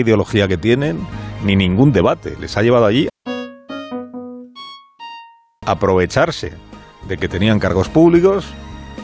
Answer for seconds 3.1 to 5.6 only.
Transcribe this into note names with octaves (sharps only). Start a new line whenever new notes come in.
B3 C#5
C#4 D#5
B3
B3
C#6
A#5